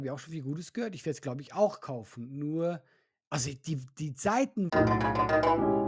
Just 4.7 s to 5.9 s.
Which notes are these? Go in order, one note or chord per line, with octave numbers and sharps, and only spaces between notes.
B1 A2 D#3 F#3
D3
C#3
D3
D#3
E3
B2 G#3 C#4 E4 G4